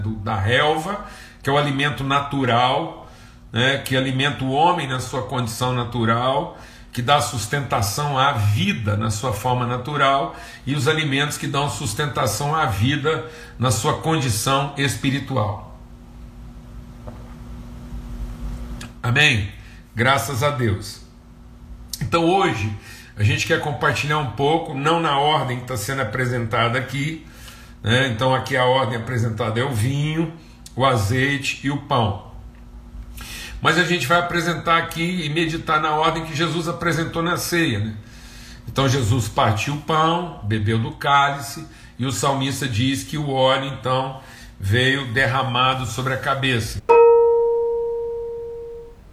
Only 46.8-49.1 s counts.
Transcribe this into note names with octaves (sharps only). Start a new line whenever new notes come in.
A#4 A#5